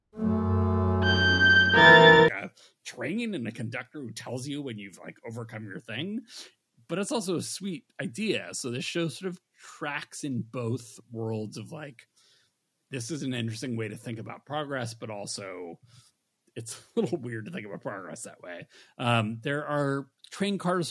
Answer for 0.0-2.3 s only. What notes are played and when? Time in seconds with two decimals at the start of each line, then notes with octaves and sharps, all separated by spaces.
0.15 F#2 A3
1.03 G6
1.74 E3 A#4 A6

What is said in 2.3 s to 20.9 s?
a train and a conductor who tells you when you've like overcome your thing. But it's also a sweet idea. So this show sort of tracks in both worlds of like this is an interesting way to think about progress but also it's a little weird to think about progress that way. Um, there are train cars